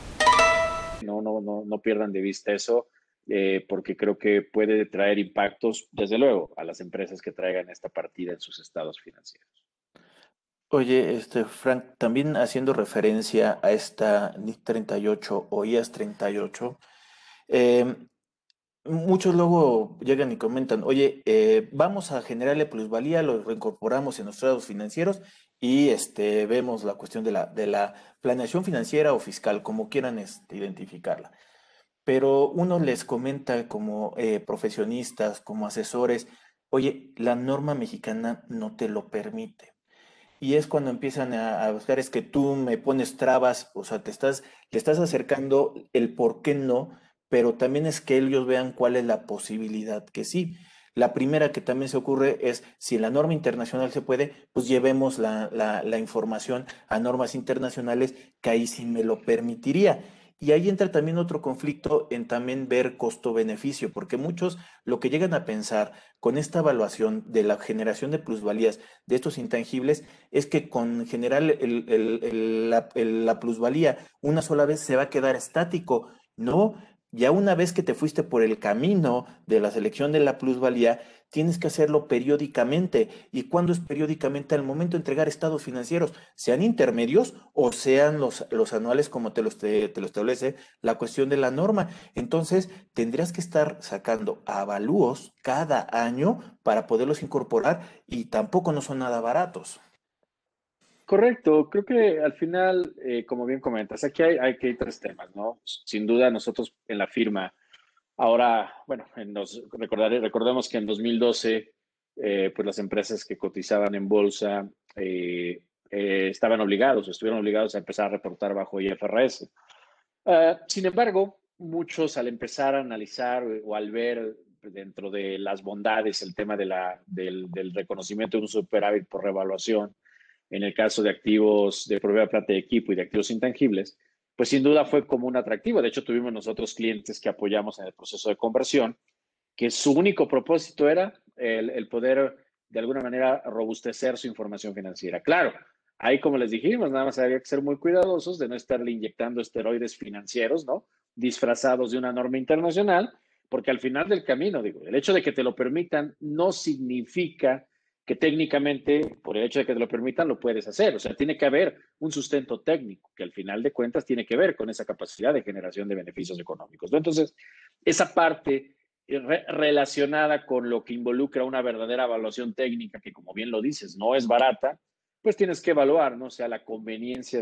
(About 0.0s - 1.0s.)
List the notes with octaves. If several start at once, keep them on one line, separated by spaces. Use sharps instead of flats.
D#5
B5
D6
E5